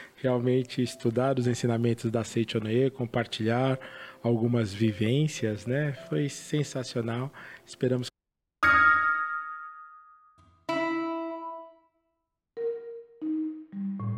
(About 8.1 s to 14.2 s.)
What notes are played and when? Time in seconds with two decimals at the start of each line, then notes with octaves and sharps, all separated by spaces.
8.63 D#6 F6 G#6 A#6 C#7
10.69 E4
12.57 A#4
13.22 D#4
13.72 G3
14.00 A2